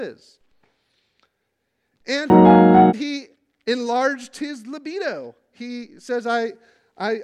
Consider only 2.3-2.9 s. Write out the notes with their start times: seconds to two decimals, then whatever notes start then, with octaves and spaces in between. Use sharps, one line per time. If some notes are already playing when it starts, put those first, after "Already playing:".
Already playing: G#2 F#3 A#3 F#5 A#5
2.45 F5 G#5
2.74 F#5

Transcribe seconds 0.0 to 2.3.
is, and